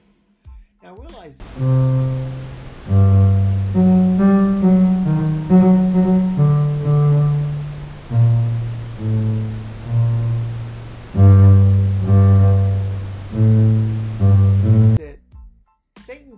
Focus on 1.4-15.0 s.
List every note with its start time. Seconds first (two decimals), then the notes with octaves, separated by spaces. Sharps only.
1.58 C3
2.89 G2
3.75 F#3
4.19 G3
4.63 F#3
5.06 D#3
5.50 F#3
5.94 F#3
6.37 D3
6.81 D3
8.11 A#2
8.98 A2
9.85 A#2
11.16 G2
12.03 G2
13.33 A2
14.20 G2
14.63 A2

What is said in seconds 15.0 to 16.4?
that Satan